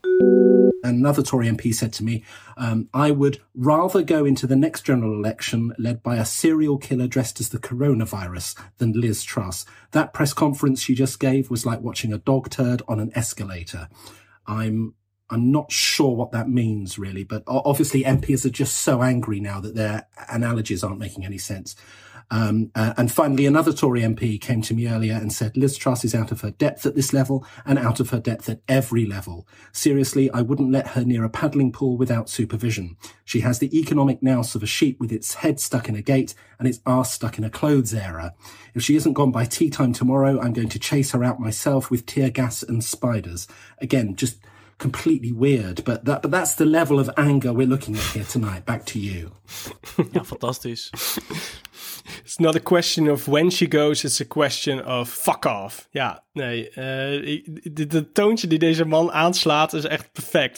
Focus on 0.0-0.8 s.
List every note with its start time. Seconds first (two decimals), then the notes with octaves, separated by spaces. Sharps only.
0.04 F#4
0.20 G3 B3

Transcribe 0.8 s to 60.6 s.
another Tory MP said to me, um, "I would rather go into the next general election led by a serial killer dressed as the coronavirus than Liz Truss. That press conference she just gave was like watching a dog turd on an escalator." I'm I'm not sure what that means really, but obviously MPs are just so angry now that their analogies aren't making any sense. Um, uh, and finally, another Tory MP came to me earlier and said Liz Truss is out of her depth at this level and out of her depth at every level. Seriously, I wouldn't let her near a paddling pool without supervision. She has the economic nous of a sheep with its head stuck in a gate and its arse stuck in a clothes era. If she isn't gone by tea time tomorrow, I'm going to chase her out myself with tear gas and spiders. Again, just completely weird. But that, but that's the level of anger we're looking at here tonight. Back to you. ja, fantastisch. It's not a question of when she goes, it's a question of fuck off. Ja, nee. Uh, de, de, toontje die deze man aanslaat is echt perfect.